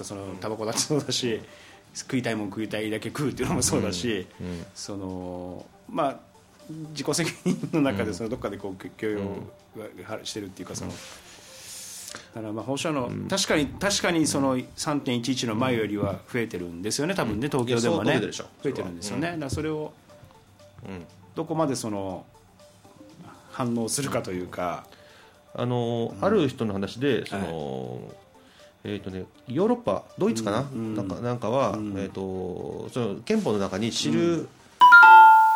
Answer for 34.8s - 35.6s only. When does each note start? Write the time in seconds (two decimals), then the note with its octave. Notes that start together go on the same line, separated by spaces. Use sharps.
34.81 B5
34.92 F6
35.03 A5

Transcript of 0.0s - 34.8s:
そのタバコだってそうだし、食いたいもん食いたいだけ食うっていうのもそうだし、そのまあ自己責任の中でそのどっかでこう許容がしてるっていうかその。だからまあ放射能、確かに確かにその3.11の前よりは増えてるんですよね。多分ね東京でもね増えてるんですよね、だそれをどこまでその反応するかというか、あのある人の話でその、えーとね、ヨーロッパドイツかな,、なんかなんかは、えー、とその憲法の中に知る、